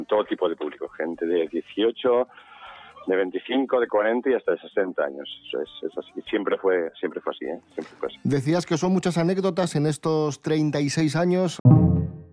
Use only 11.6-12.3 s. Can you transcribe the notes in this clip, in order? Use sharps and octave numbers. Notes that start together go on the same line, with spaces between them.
B2
D#3
F2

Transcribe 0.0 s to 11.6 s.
todo tipo de público, gente de 18, de 25, de 40 y hasta de 60 años. Eso es, es así. Y siempre fue, siempre fue así, ¿eh? Siempre fue así. Decías que son muchas anécdotas en estos 36 años.